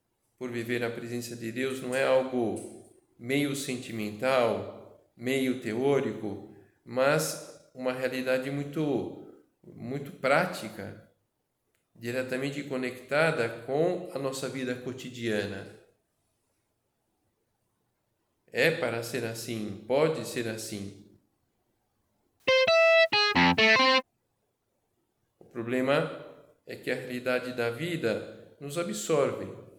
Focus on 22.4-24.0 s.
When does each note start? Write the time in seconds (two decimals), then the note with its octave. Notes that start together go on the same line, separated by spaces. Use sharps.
22.48 C5
22.68 E5
23.13 G#4
23.36 F2
23.58 A3
23.76 C4 C5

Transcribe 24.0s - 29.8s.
O problema é que a realidade da vida nos absorve,